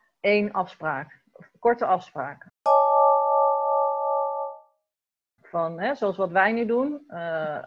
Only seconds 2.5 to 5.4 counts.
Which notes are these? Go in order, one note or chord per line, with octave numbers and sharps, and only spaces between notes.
C#5 D#5 G#5 A5 D6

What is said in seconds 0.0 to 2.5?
één afspraak, korte afspraak.